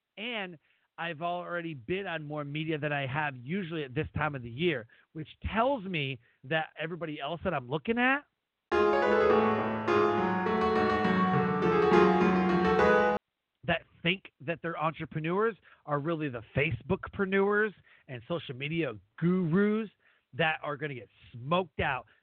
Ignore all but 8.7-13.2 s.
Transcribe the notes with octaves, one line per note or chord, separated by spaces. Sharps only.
G#3 F4 G#4
C#5
G#3 B4
A4
G#4
A2 F#4
A2
G#2 F4 G#4
F#3
A3 F#4
F#4
G#2 F#4
F#4
F#2 F#4
D3
F3 A4
G#4
F#4
F#2 F4 G#4
F#2 F4
F4
F3 F#4
F#4 A4
G#3 G#4 B4